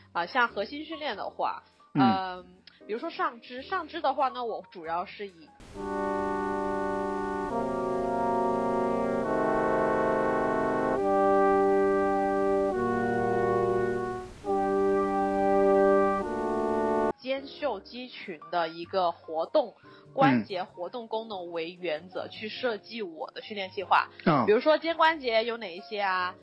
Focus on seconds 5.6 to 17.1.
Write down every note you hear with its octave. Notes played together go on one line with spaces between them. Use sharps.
G3 D4 F#4
C3 F#3 A#3 F#4
C3 D#3 A3 C4 F#4
G3 D4 G4
A#2 G3 A#3 F#4
G3 D4 G4
A#2 A3 D4 F#4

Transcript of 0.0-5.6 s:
啊，像核心训练的话，嗯，比如说上肢，上肢的话呢，我主要是以。